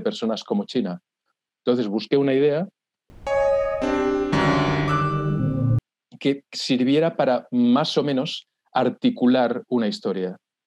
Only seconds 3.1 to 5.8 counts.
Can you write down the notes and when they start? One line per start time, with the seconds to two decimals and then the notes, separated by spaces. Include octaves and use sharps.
3.27 C#5 D#5 G#5
3.82 C4 D4 G4
4.32 C#2 F#2 D3 D#3 G3 D4
4.88 D6 E6 F#6
5.39 A#2 D3 C4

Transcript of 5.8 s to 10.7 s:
que sirviera para más o menos articular una historia.